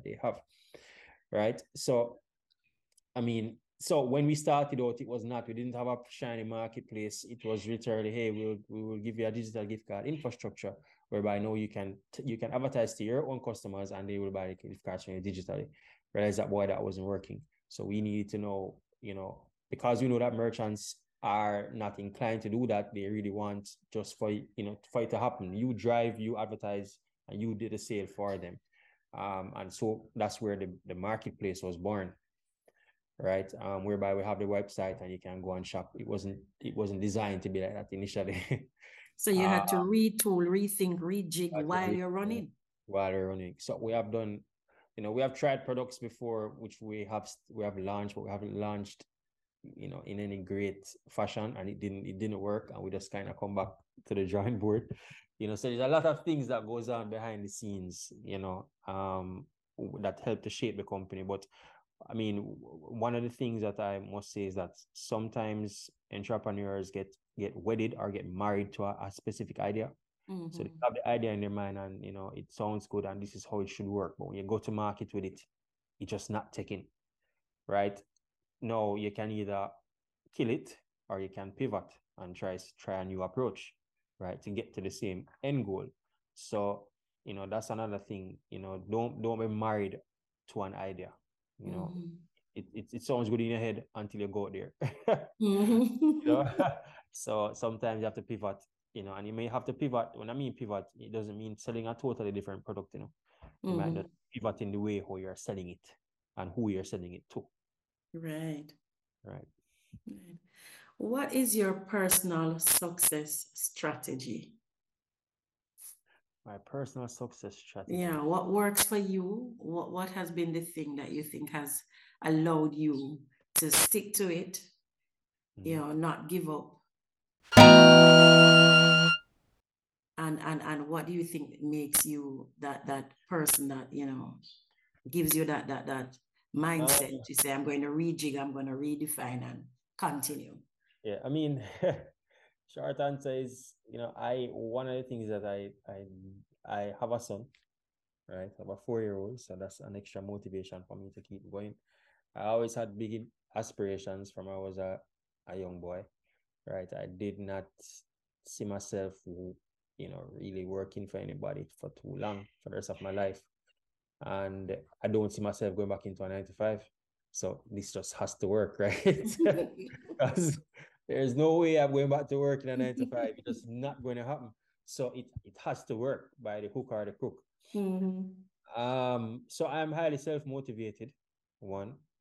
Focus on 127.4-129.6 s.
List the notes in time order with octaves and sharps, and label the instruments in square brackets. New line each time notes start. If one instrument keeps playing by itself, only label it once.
[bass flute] E3 [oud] B3 F#4 [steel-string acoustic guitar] D#5 G5 A#5 [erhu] F6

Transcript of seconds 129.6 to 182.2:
and and and what do you think makes you that that person that you know gives you that that that mindset uh, to say i'm going to rejig i'm going to redefine and continue yeah i mean short answer is you know i one of the things that i i i have a son right i have a four-year-old so that's an extra motivation for me to keep going i always had big aspirations from i was a, a young boy right i did not see myself you know, really working for anybody for too long for the rest of my life. And I don't see myself going back into a nine to five. So this just has to work, right? there's no way I'm going back to work in a nine to five. It's just not going to happen. So it it has to work by the hook or the crook. Mm-hmm. Um, so I'm highly self-motivated, one,